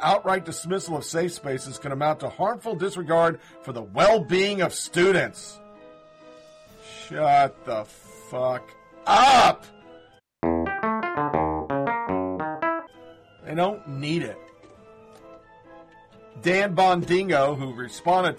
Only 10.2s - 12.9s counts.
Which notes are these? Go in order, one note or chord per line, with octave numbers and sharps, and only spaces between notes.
E2
G4
A3
F4
D3
D#2
C#3
A#3
F#2
D#3
E4